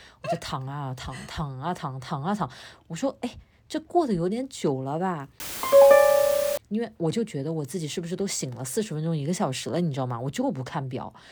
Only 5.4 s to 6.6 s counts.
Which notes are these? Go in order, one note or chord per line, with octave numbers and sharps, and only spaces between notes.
C6
C#5
G#5
D5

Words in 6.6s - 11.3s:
因为我就觉得我自己是不是都醒了四十分钟、一个小时了，你知道吗？我就不看表。